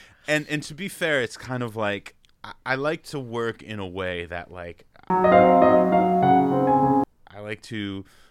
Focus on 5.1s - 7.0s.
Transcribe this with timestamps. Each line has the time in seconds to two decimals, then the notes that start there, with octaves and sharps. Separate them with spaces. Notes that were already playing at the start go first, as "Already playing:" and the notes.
Already playing: F#3
5.24 D#5
5.31 C4 F5
5.61 F#3 D#5
5.92 F#3 F5
6.22 C#3 F#5
6.52 C4
6.67 G#5
6.83 C#3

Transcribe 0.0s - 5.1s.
and and to be fair, it's kind of like I, I like to work in a way that like